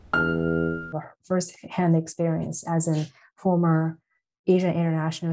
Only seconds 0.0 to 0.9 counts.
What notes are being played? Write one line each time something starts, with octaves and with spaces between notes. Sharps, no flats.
E2 F6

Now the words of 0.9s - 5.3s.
a first-hand experience as a former Asian international